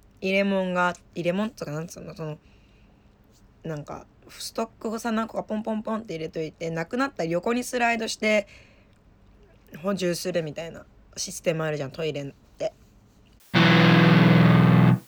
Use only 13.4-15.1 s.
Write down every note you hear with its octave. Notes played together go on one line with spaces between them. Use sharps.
B1 E3